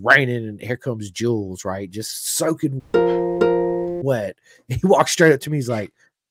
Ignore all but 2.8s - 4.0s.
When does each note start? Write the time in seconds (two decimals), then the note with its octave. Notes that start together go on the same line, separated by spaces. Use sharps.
2.94 F3 A#4
3.41 F3 A#4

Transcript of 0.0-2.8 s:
raining and here comes Jules, right? Just soaking